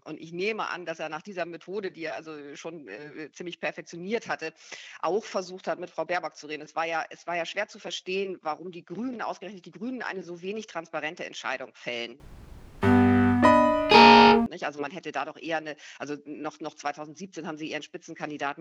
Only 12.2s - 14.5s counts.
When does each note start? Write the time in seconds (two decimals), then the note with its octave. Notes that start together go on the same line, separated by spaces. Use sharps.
12.83 G2 B3
13.43 D4 D#5 B5
13.91 A#3 G#4 A#4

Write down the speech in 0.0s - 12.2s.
Und ich nehme an, dass er nach dieser Methode, die er also schon äh, ziemlich perfektioniert hatte, auch versucht hat, mit Frau Baerbock zu reden. Es war ja, es war ja schwer zu verstehen, warum die Grünen, ausgerechnet die Grünen, eine so wenig transparente Entscheidung fällen.